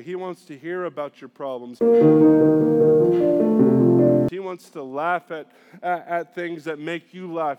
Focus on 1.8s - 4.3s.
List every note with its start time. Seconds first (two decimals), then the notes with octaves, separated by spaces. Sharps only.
1.81 A#3
2.01 D#3
2.21 D#4
2.41 D#3
2.61 A#3
2.80 D#3
3.00 F3
3.20 D4
3.40 A3
3.59 C3
3.80 F3
3.99 D4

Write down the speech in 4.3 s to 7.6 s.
He wants to laugh at, at, at, things that make you laugh.